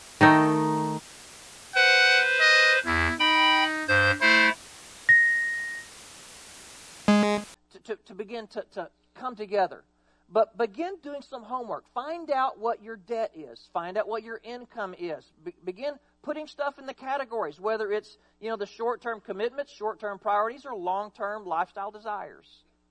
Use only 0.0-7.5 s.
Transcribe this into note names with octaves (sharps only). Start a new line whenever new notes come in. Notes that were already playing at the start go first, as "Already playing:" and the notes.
D#3 A3 D#4
B4 C5 F#5
D#5
E2 E4
D#4 G5 B5
G2 C5 G6
A3 E4 C5
A#6
G#3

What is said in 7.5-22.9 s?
to, to, to begin to, to come together. But begin doing some homework. Find out what your debt is. Find out what your income is. Be- begin putting stuff in the categories, whether it's, you know, the short-term commitments, short-term priorities, or long-term lifestyle desires.